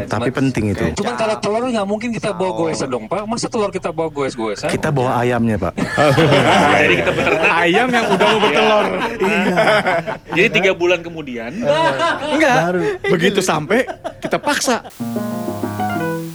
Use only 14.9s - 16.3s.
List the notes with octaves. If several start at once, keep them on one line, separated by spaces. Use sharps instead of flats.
A#2
G#3
F3
G#2
G#2
G#3 F#5
F5
E3
B4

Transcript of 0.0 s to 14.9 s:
tapi Cuman- penting itu. Cuman kalau telur nggak mungkin kita bawa goesan dong pak. Masa telur kita bawa goes-goesan? kita bawa ayamnya pak Jadi kita. Ayam yang udah mau bertelur. Jadi tiga bulan kemudian, Enggak. Begitu sampai kita paksa.